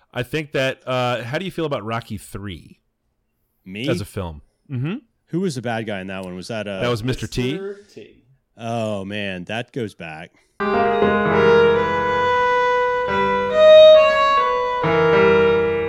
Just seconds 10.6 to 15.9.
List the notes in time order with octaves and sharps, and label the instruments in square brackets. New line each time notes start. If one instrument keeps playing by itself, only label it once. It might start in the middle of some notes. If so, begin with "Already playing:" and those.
Already playing: [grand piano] G#3 [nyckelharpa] G4
[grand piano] A#3
[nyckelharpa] G#4
[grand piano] G#3
E3
[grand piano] G3 [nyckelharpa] A#4
[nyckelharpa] B4
[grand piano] G3 [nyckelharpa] B4
[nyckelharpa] D#5
C#5
B4
[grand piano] E3 [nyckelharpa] A#4
[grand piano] G3